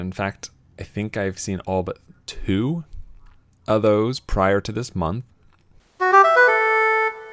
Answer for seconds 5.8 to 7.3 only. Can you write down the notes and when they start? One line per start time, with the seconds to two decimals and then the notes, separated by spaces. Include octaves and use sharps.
6.01 F#4
6.12 G4
6.24 E5
6.36 B4
6.47 A4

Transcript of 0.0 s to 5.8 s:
in fact, I think I've seen all but two of those prior to this month.